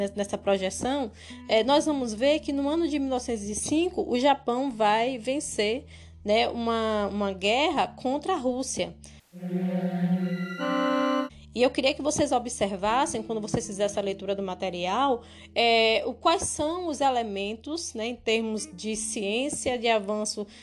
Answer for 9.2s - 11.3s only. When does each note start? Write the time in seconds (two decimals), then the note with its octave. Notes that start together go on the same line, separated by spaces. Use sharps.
9.31 F3 F#3
10.12 F6 B6
10.60 C4 D4 F#6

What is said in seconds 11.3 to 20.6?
E eu queria que vocês observassem, quando vocês fizessem essa leitura do material, é, o, quais são os elementos, né, em termos de ciência, de avanço